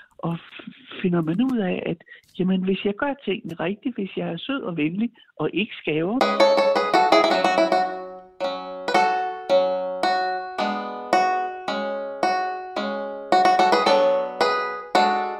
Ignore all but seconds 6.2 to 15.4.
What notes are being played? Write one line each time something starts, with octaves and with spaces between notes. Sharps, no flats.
G#3 C#4 G#4 B4
A4 C#5
A4 C#5
G#4 B4
F#4 A4
E4 G#4
E4
F#3 C#4 F#4
F#4
E4
F#4
F#3 C#4
B4
F#4 A4
F#3 C#4
F#4
G#3 B3 D4
F#4
G#3 C#4
F#4
G#3 C#4
F#4
F#4
F#4 A4
G#4 B4
F#3 B3 D4 A4 C#5
G#4 B4
G#3 D4 F#4 A4